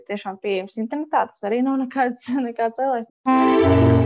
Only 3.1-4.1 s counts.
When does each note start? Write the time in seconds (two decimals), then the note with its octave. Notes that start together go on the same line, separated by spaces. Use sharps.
3.27 C4 E4 G4 A4
3.62 F#2 A#2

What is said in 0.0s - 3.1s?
ir tiešām pieejams internetā. Tas arī nav nekāds, nekāds lielais